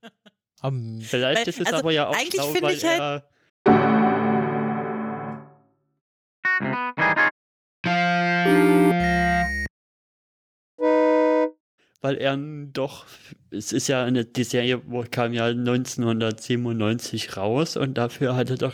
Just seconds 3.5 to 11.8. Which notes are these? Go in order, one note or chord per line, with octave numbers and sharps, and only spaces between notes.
A1 A2 D3 F#4 G4
F#4
C#2 A2 C3
B3
D#3 E3 G3 D#4 G4 G#4
D#4 F4 G#4 C#5
F3 F4
D4 D#4 G4
C#2 A#6
D#4 B4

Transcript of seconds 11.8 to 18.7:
weil er doch, es ist ja eine, die Serie wo- kam ja 1997 raus und dafür hatte doch